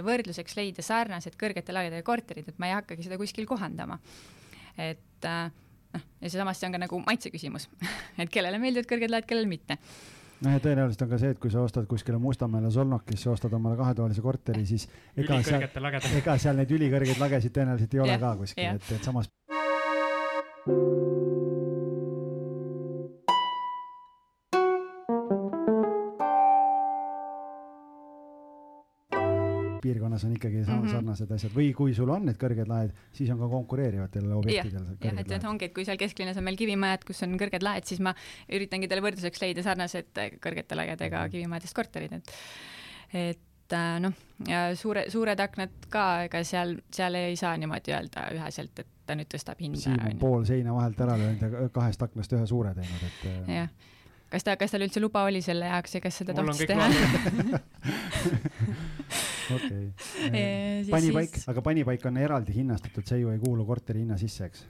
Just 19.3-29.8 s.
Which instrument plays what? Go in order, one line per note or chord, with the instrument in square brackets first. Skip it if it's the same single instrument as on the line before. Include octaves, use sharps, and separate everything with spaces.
[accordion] D#4 C#5
[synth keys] D3 C4 F4 F#4 C5
[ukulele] B5
F#4
[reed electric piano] A#3
G3
E4
A3
G#4
[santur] D4 C5 G5
[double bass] G2 E4 [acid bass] G4 [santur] E5 B5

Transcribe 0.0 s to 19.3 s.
võrdluseks leida sarnased kõrgete lagedega korterid, et ma ei hakkagi seda kuskil kohandama. et äh, noh, ja seesamas see on ka nagu maitse küsimus et kellele meeldivad kõrged laed, kellele mitte noh, ja tõenäoliselt on ka see, et kui sa ostad kuskile Mustamäele Solnokisse, ostad omale kahetoalise korteri, siis ega seal, ega seal neid ülikõrgeid lagesid tõenäoliselt ei ole yeah, ka kuskil yeah., et, et samas